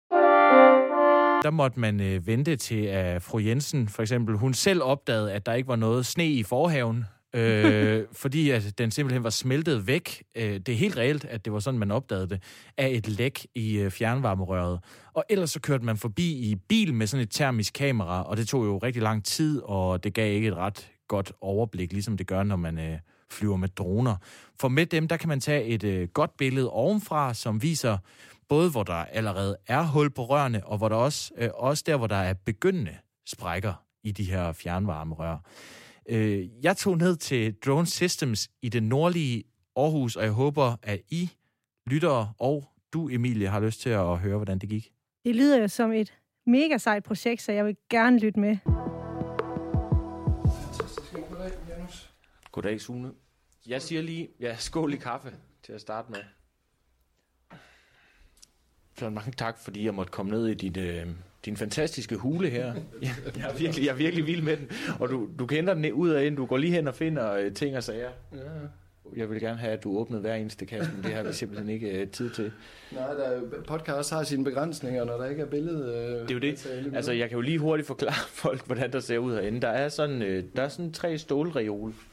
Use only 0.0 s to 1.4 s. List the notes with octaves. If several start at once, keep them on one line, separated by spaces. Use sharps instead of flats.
D4 F4 G4 D5 F5
C4
D4 F4 D5